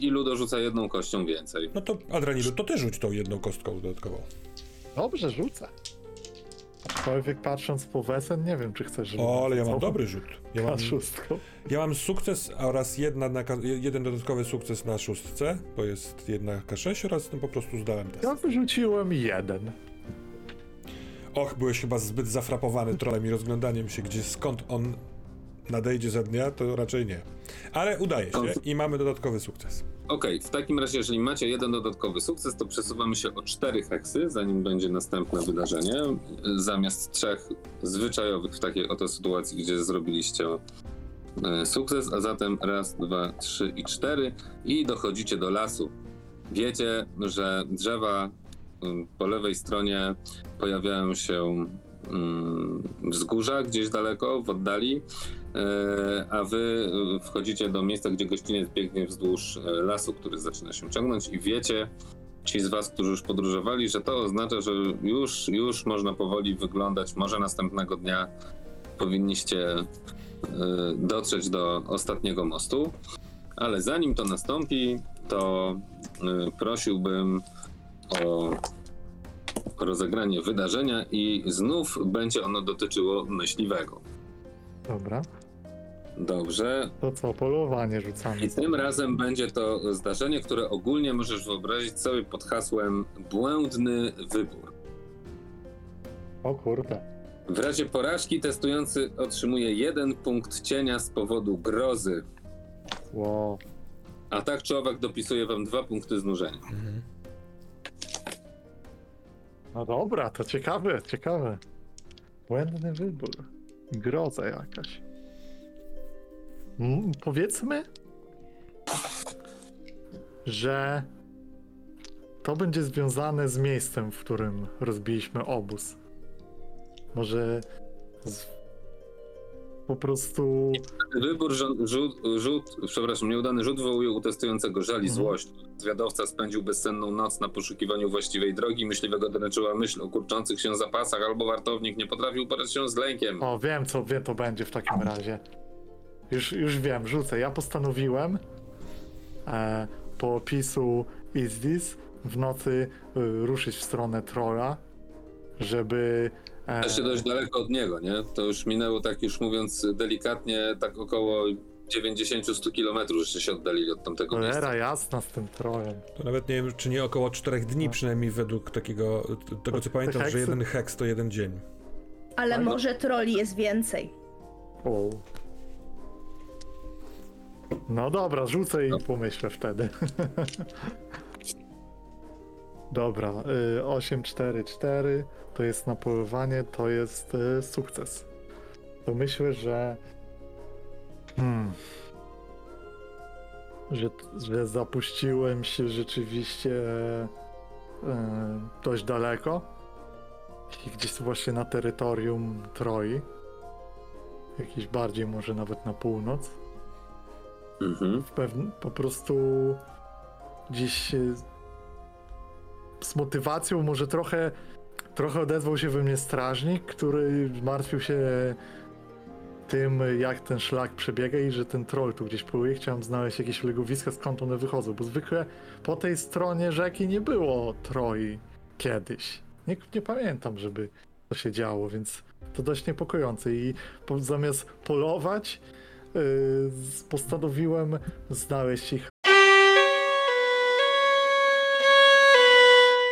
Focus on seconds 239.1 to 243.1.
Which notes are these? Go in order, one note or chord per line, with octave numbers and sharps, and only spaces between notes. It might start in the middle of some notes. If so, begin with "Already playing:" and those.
G4
C#5
B4
C#5
C#5
B4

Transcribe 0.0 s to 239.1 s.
i Ludo rzuca jedną kością więcej. No to Adranilu, to ty rzuć tą jedną kostką dodatkową. Dobrze, rzucę. Aczkolwiek patrząc po Wesen, nie wiem, czy chcesz rzucić. O, ale ja mam dobry rzut. Ja mam, K6. ja mam sukces oraz jedna na, jeden dodatkowy sukces na szóstce, to jest jedna K6 oraz po prostu zdałem test. Ja wyrzuciłem jeden. Och, byłeś chyba zbyt zafrapowany trolem i rozglądaniem się, gdzie skąd on nadejdzie za dnia, to raczej nie. Ale udaje się i mamy dodatkowy sukces. Okej, w takim razie, jeżeli macie jeden dodatkowy sukces, to przesuwamy się o cztery heksy, zanim będzie następne wydarzenie, zamiast trzech zwyczajowych w takiej oto sytuacji, gdzie zrobiliście e, sukces, a zatem raz, dwa, trzy i cztery i dochodzicie do lasu. Wiecie, że drzewa po lewej stronie pojawiają się wzgórza gdzieś daleko, w oddali, E, a wy e, wchodzicie do miejsca, gdzie gościniec biegnie wzdłuż e, lasu, który zaczyna się ciągnąć i wiecie, ci z was, którzy już podróżowali, że to oznacza, że już, już można powoli wyglądać, może następnego dnia powinniście dotrzeć do ostatniego mostu, ale zanim to nastąpi, to prosiłbym o rozegranie wydarzenia i znów będzie ono dotyczyło myśliwego. Dobra. Dobrze, To co, polowanie rzucamy. I tym razem będzie to zdarzenie, które ogólnie możesz wyobrazić sobie pod hasłem błędny wybór. O kurde. W razie porażki testujący otrzymuje jeden punkt cienia z powodu grozy, Wow. a tak czy owak dopisuje wam dwa punkty znużenia. No dobra, to ciekawe, ciekawe. Błędny wybór. Groza jakaś. Mm, powiedzmy, że to będzie związane z miejscem, w którym rozbiliśmy obóz. Może z... po prostu Wybór rzut, rzut, przepraszam, nieudany rzut wywołuje u testującego żal i Mhm. złość. Zwiadowca spędził bezsenną noc na poszukiwaniu właściwej drogi, myśliwego dręczyła myśl o kurczących się zapasach, albo wartownik nie potrafił uporać się z lękiem. O, wiem co wie to będzie w takim razie. Już, już wiem, rzucę. Ja postanowiłem e, po opisu Is This w nocy e, ruszyć w stronę trolla, żeby. E, Jeszcze dość daleko od niego, nie? To już minęło, tak już mówiąc delikatnie, tak około 90-100 kilometrów, żeście się oddalili od tamtego miejsca. cholera jasna z tym trollem. To nawet nie wiem, czy nie około czterech dni, przynajmniej według takiego, tego co pamiętam, że heksy- jeden heks to jeden dzień. Ale Ale- może troli jest więcej. O. No dobra, rzucę i pomyślę wtedy. Dobra, y, 8, 4, 4 to jest na polowanie, to jest y, sukces. To myślę, że. Hmm, że, że zapuściłem się rzeczywiście y, dość daleko. I gdzieś właśnie na terytorium Troi. Jakiś bardziej może nawet na północ. Mhm. po prostu gdzieś e, z motywacją może trochę trochę odezwał się we mnie strażnik, który martwił się tym, jak ten szlak przebiega i że ten troll tu gdzieś płuje. Chciałem znaleźć jakieś legowiska, skąd one wychodzą, bo zwykle po tej stronie rzeki nie było troi kiedyś. Nie, nie pamiętam, żeby to się działo, więc to dość niepokojące i po, zamiast polować yy, postanowiłem znaleźć ich